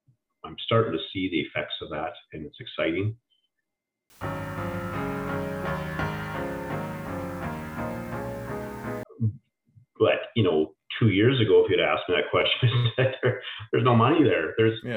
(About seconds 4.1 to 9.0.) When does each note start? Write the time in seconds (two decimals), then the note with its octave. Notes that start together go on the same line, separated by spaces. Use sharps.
4.21 G#1 F#2 D#3 F#3
4.57 G#1 F#2 F3
4.93 F#1 F#2 C#3 G#3
5.28 F#2 D#3 G#3 C#4
5.63 D#2 D#3 F#3
5.99 G#1 G#2 D#3
6.34 C#2 C#3 F3
6.70 G#2 D#3 F#3 A#3
7.06 F#1 F#2 F3
7.41 D#2 D#3 A#3
7.76 B1 A#2 F3 A#3 D#4
8.12 B1 A#2 G#3 C#4
8.48 C#2 B2 G#3 D#4
8.84 A#2 G#3 B3 D#4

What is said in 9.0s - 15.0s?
But you know, two years ago, if you'd asked me that question, there, there's no money there. There's Yeah.